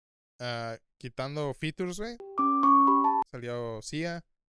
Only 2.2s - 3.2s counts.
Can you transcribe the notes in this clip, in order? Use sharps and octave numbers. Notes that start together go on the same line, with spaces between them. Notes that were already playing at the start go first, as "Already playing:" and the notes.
Already playing: G4
C#4 D6
C#4 C#6
G4 B5
A5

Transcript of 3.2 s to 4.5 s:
Salió Sia,